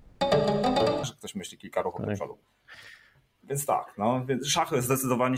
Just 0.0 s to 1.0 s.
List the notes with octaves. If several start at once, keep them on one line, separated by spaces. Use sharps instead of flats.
C#4
D3 G#3 D4
G#3
B3 C4
A2 C#4
D4